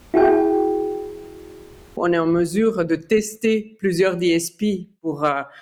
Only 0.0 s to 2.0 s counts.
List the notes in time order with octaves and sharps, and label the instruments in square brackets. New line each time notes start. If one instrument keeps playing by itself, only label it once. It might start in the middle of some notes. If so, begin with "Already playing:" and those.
[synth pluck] E4 F#4 G#4 G5